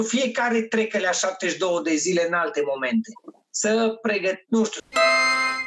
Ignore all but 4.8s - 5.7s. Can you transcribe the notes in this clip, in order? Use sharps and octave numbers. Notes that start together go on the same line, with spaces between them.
C4 E5 D#6 C7 D#7